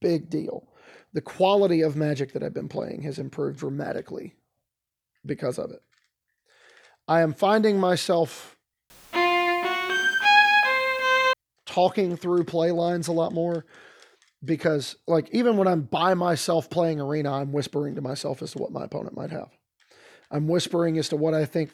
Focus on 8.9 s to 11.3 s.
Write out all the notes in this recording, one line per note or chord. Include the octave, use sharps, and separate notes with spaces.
F4
F#4
G6
G#5
C5
C5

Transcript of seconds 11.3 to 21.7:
talking through play lines a lot more because, like, even when I'm by myself playing Arena, I'm whispering to myself as to what my opponent might have. I'm whispering as to what I think